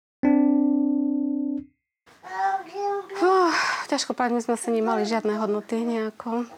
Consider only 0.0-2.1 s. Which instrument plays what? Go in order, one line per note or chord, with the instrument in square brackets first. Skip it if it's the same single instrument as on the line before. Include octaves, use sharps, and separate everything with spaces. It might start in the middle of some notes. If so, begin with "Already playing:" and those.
[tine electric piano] C4 D4